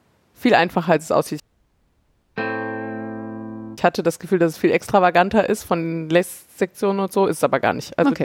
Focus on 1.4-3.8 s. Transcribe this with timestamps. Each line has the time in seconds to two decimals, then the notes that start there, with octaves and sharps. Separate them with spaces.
2.38 A2 A3 C4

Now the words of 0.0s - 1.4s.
viel einfacher, als es aussieht.